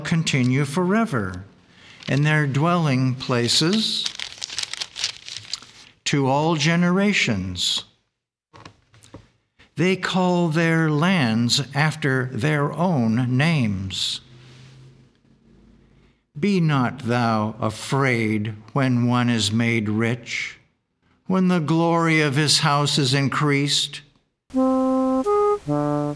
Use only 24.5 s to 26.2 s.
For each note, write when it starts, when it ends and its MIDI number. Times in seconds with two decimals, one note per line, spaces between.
24.54 25.21 60
25.25 25.53 68
25.66 26.11 50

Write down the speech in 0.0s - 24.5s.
continue forever, and their dwelling places to all generations. They call their lands after their own names. Be not thou afraid when one is made rich, when the glory of his house is increased.